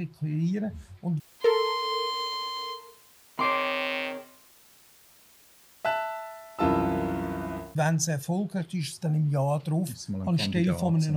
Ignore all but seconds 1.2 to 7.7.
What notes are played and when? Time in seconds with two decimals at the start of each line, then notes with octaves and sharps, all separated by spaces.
1.44 A4 A#4 C6
3.39 D#3 C4 G#4 C#5 C6 D6 C7
5.85 E5 A5 F#6 E7
6.59 C2 F#2 E3 F4 A5 E6